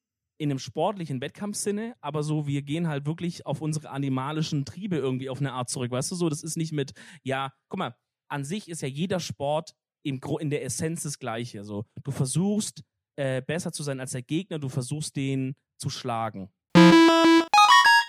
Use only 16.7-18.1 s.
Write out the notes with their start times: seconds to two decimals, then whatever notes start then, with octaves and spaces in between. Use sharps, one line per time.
16.75 F3 E4
16.92 E4
17.54 G#5 D#6
17.69 B5 C#6 A#6
17.85 A#5 G#6